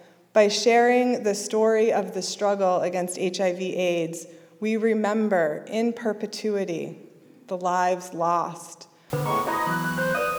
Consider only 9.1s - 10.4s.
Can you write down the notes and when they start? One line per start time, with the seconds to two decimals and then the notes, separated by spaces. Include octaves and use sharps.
9.13 D3 B3 B4 C5
9.26 A2 G#3 B3 A#5 C#6 D6
9.47 E4 F#4 C5 D#5 E5 A#5 B5
9.66 E3 F#3 B3 F#6
9.98 C5 B5
10.15 B4 D5 E5 D#6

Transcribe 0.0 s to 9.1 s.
by sharing the story of the struggle against HIV/AIDS, we remember in perpetuity the lives lost.